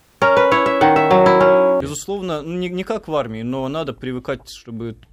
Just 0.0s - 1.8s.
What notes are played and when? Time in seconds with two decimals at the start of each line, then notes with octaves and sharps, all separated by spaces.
0.22 C#4 A#4
0.37 B4
0.51 E4 C#5
0.66 E5
0.81 D#3 F#5
0.96 E5
1.11 F#3
1.26 E4
1.41 C#4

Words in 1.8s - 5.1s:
Безусловно, ну, не, не как в армии, но надо привыкать, чтобы